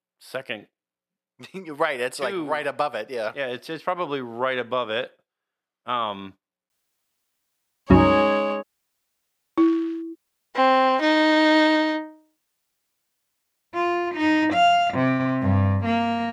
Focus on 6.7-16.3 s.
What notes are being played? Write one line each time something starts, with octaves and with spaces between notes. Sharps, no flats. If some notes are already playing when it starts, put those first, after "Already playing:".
C#2 G2 F#3 G#3 C#4 D#4 C#5
E4
C4
D#4
F4
D#4
F5
C3
G2
A#3